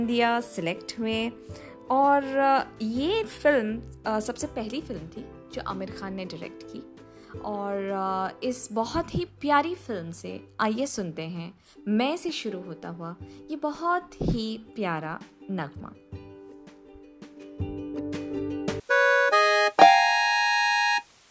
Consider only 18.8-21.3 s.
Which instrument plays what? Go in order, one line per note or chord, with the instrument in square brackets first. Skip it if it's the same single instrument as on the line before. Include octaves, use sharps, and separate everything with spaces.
[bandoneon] B4 C#5
G#4 D#5 G#5
[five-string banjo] F5 G5 [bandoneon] G#5 A#5